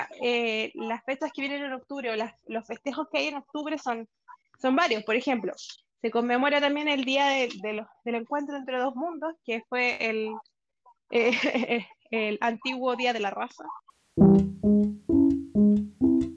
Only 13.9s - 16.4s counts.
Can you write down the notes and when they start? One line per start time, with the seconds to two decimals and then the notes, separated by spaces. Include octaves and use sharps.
14.17 E3 G3
14.63 G#3
15.09 C#4 E4
15.55 G#3
16.01 C4 E4